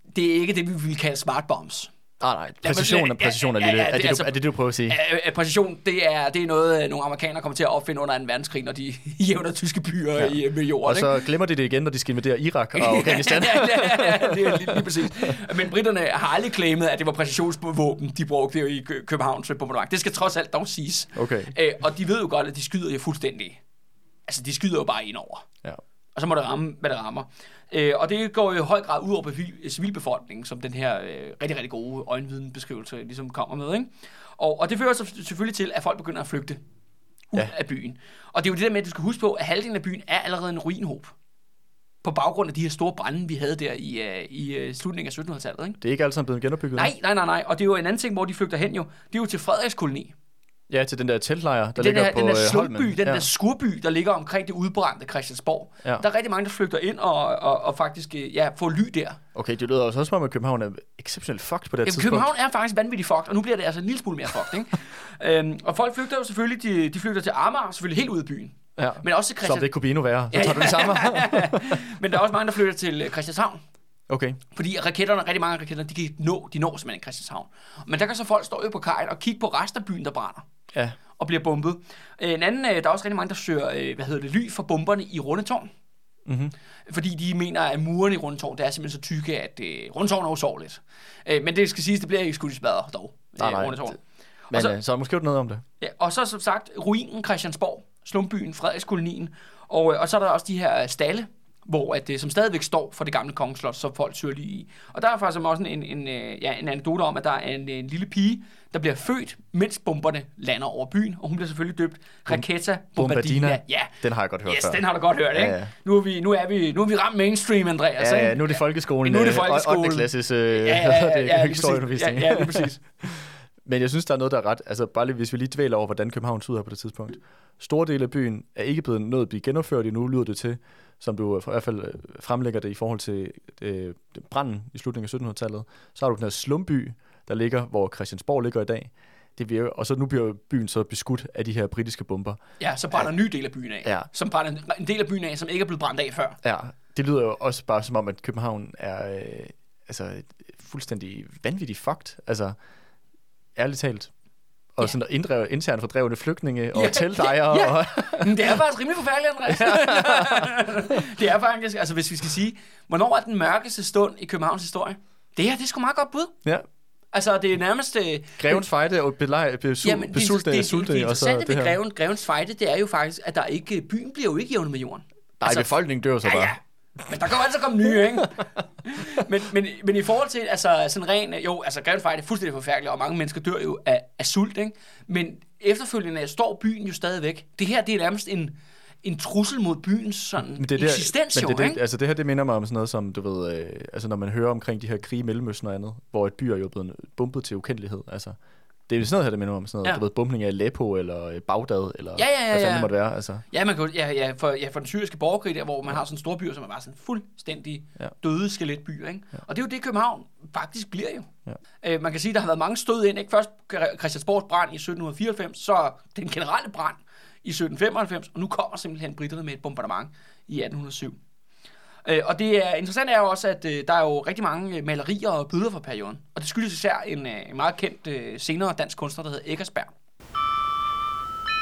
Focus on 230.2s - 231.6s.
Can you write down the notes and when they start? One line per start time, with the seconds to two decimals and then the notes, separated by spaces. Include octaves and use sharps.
230.35 D6 E6
231.46 E6 A6 D#7